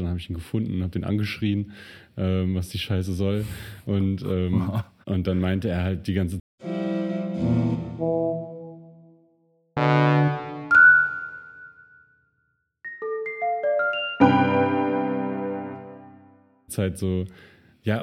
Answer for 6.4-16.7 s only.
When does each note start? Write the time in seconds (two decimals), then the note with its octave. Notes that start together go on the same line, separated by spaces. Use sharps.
6.63 F3 G3 E4
7.36 E2 A#2
8.00 E3
9.77 B2 D3
10.71 F6 F#6
12.85 A#6
13.02 A4
13.26 C7
13.42 F5
13.63 D5
13.79 F6
13.93 F7
14.20 G2 C3 B3 G5 B5 F#6